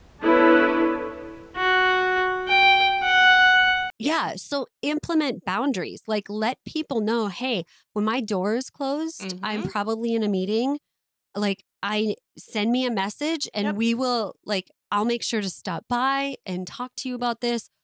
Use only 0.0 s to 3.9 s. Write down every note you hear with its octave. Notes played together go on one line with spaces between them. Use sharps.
B3 D4 E4 A4 B4 C#5
F#4
G5
F#5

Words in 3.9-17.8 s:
Yeah. So implement boundaries. Like let people know, hey, when my door is closed, I'm Mhm. probably in a meeting. Like I send me a message and Yep. we will like I'll make sure to stop by and talk to you about this